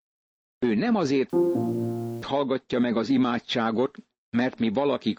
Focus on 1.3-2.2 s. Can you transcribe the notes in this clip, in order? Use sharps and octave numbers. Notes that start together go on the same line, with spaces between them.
F3
A#2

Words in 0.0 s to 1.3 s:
Ő nem azért